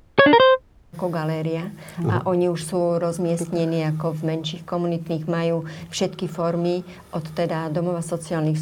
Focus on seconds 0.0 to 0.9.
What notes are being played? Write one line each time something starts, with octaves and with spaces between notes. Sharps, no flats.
C#5
D4
A#4
C5